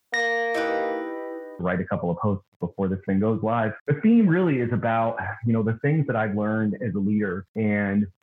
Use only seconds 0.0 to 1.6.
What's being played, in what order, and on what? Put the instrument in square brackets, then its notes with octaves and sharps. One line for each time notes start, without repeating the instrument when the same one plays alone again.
[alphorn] A#3 [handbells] A#6
[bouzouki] D#4 G4 B4 [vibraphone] E4